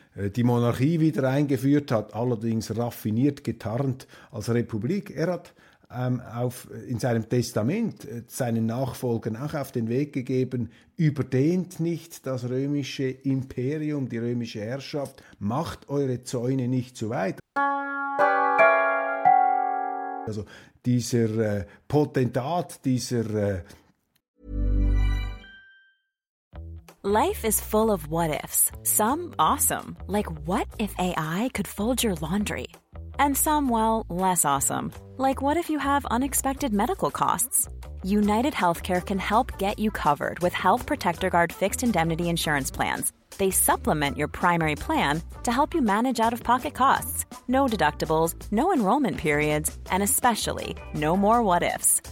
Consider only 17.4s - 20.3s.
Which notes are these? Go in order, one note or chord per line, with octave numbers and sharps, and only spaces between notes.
C#4
C#4 G4 B4 D5
A#4 C#5 E5 F5 D7
F#5 G5 B6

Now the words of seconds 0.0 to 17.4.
äh, die Monarchie wieder eingeführt hat, allerdings raffiniert getarnt als Republik. Er hat ähm, auf, in seinem Testament äh, seinen Nachfolgern auch auf den Weg gegeben, überdehnt nicht das römische Imperium, die römische Herrschaft, macht eure Zäune nicht zu weit.